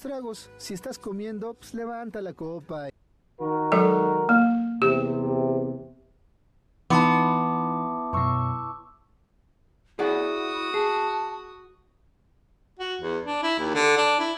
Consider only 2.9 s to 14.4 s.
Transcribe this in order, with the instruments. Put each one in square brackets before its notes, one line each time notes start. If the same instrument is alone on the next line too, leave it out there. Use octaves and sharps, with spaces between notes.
[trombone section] D#3 F#4 A#4
[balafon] F#3 G#3 A4
A#3
[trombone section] E2 C3 [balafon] G4
[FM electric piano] E3 D#4 [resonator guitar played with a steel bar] B3 [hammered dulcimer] E4 [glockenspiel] A5 C6 D6
[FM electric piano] F#2 B2 [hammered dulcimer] E5 C#6
[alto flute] E4 [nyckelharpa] F#4 D#6 [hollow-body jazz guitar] G#4 D5 F#5
[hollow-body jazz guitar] G#4 [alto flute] A5
[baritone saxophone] F#4
E2
D4
E4
D#2
D3
D4
E4